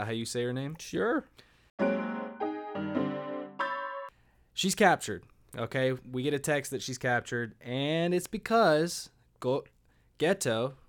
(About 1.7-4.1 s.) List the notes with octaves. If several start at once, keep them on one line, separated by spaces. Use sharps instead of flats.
D#2 F#3 G#3 C4 F#6 D7
D#4 G#4 G5
G2 D#3
D3 G3 C4
C#5 B5 C6 E6 G6 A6